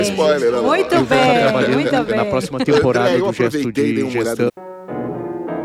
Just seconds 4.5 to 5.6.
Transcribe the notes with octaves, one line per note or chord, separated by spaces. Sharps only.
F#3
B1 E2 A#2 D3 G#3 B3
E2 F3
F2 D3 E3 A#3 D#4 E4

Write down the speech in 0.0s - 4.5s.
spoiler. Muito Eu bem, muito bem. Na próxima temporada André, eu do gesto aproveitei, dei de uma olhada no gestão.